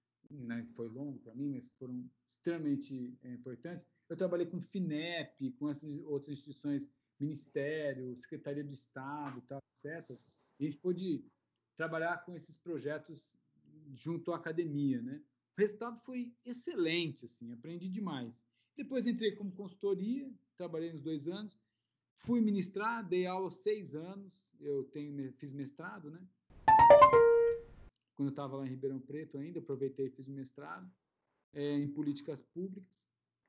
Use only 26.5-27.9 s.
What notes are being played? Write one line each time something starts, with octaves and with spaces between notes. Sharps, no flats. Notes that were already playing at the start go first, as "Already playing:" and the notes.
A5
A#5
D5
C6
A#4